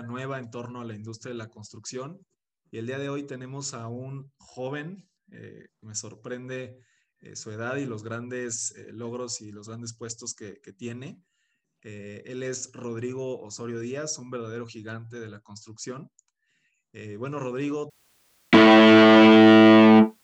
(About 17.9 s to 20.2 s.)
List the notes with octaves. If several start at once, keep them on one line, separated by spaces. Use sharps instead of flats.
A3 E4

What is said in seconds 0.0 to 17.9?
nueva en torno a la industria de la construcción. Y el día de hoy tenemos a un joven, eh, me sorprende eh, su edad y los grandes eh, logros y los grandes puestos que, que tiene. Eh, él es Rodrigo Osorio Díaz, un verdadero gigante de la construcción. Eh, bueno, Rodrigo,